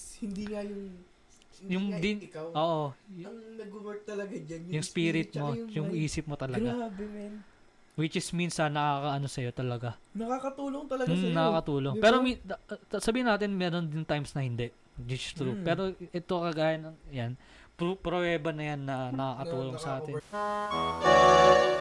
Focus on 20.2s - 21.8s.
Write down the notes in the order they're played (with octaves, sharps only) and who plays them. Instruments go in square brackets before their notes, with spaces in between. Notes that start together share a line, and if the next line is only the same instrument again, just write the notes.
[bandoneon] G#3
E2 C#6
[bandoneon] D2 E3 F#4 [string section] C#5 D5